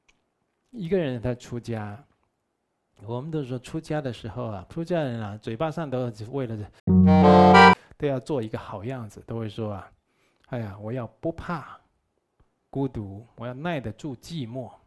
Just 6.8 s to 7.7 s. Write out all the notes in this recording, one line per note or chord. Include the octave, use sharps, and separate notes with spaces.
F#2 F#3
D#3
D3 F3
G4 A#4 B5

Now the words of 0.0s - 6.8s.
一个人他出家，我们都说出家的时候啊，出家人啊，嘴巴上都为了